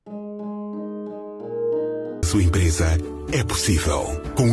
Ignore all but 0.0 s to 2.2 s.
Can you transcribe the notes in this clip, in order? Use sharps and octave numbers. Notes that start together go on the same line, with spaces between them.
G#3
G#3
D#4
G#3
A#2
D#4
B3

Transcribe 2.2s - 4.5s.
sua empresa é possível. Com